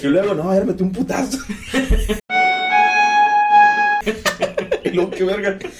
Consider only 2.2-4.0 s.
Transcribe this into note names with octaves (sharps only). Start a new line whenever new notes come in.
F#5
G#5
G#5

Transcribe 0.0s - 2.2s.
y luego, no, ya le metí un putazo.